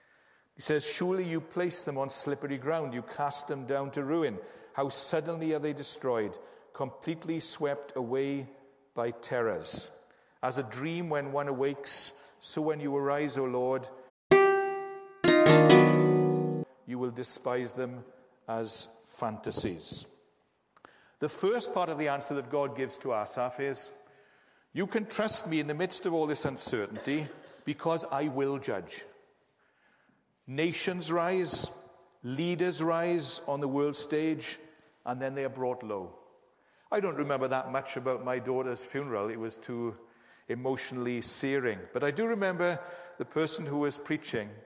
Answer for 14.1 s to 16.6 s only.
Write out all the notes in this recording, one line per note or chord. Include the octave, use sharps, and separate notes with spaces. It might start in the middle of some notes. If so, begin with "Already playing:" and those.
G4
D#4 F4
D#3 A#3 D4
F#3 B3 B4